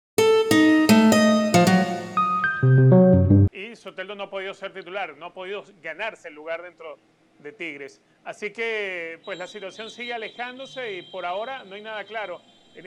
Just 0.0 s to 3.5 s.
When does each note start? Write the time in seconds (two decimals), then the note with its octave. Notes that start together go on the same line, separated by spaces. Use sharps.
0.18 A4
0.51 D#4
0.89 A3
1.12 D#5
1.54 F3
1.67 F#3
2.17 D#6
2.44 G6
2.63 C3
2.78 C3
2.92 F#3
3.13 F#2
3.30 G2